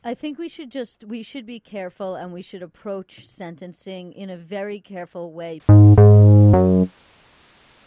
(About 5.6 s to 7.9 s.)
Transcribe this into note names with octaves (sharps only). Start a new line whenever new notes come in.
G#2
G#2
F#2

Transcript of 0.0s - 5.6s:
I think we should just we should be careful and we should approach sentencing in a very careful way.